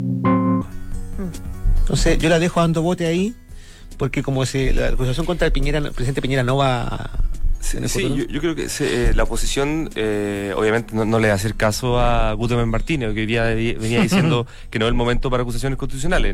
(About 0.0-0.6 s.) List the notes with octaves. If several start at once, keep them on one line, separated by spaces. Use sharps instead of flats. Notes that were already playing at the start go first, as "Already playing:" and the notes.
Already playing: B2 F#3 C4
A2 F#3 C4 C6